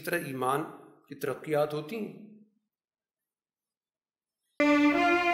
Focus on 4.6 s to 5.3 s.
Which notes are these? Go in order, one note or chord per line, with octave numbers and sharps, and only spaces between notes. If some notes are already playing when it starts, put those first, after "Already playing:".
Already playing: D4
F4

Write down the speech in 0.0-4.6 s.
طرح ایمان کی ترقیات ہوتی ہیں۔